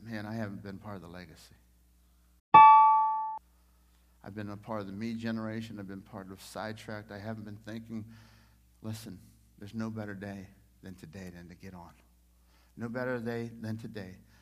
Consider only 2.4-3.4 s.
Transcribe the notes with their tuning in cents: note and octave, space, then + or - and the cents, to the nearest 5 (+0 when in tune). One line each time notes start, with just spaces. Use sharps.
A5 -5 D6 -40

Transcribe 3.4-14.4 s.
I've been a part of the me generation. I've been part of sidetracked. I haven't been thinking, listen, there's no better day than today than to get on. No better day than today